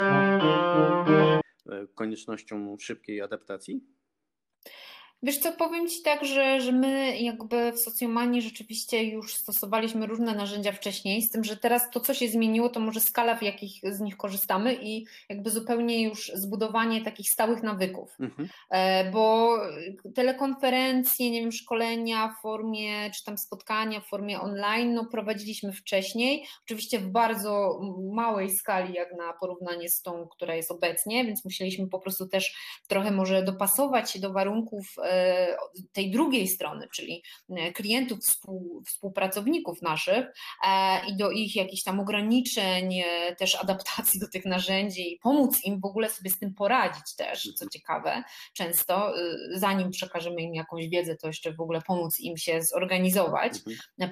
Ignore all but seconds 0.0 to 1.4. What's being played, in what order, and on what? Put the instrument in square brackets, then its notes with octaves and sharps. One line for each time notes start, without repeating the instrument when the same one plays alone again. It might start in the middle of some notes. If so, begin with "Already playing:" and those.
Already playing: [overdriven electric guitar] G3
[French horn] C#3
[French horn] D#3 [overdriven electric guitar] F3
[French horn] D#3
[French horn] D#3 [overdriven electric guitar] G3
[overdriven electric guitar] F3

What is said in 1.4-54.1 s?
e, koniecznością szybkiej adaptacji? Wiesz co, powiem Ci tak, że, że my jakby w socjomanii rzeczywiście już stosowaliśmy różne narzędzia wcześniej, z tym, że teraz to, co się zmieniło, to może skala, w jakich z nich korzystamy i jakby zupełnie już zbudowanie takich stałych nawyków. Mhm. E, bo telekonferencje, nie wiem, szkolenia w formie, czy tam spotkania w formie online, no prowadziliśmy wcześniej, oczywiście w bardzo małej skali, jak na porównanie z tą, która jest obecnie, więc musieliśmy po prostu też trochę może dopasować się do warunków e, tej drugiej strony, czyli e, klientów, współ, współpracowników naszych e, i do ich jakichś tam ograniczeń, też adaptacji do tych narzędzi i pomóc im w ogóle sobie z tym poradzić też, co ciekawe, często zanim przekażemy im jakąś wiedzę, to jeszcze w ogóle pomóc im się zorganizować mhm.